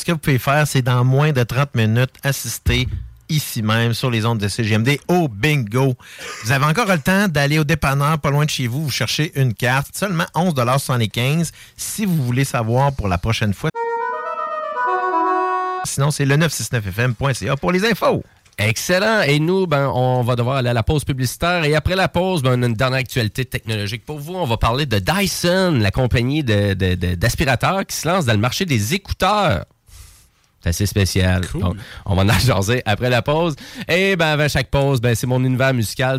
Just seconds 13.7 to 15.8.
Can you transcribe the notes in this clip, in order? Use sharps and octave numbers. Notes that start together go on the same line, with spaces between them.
A#4
A#4
B4
D#5
E5
D#5
D#5
D5
B4
F#4
F#4
E4
F#4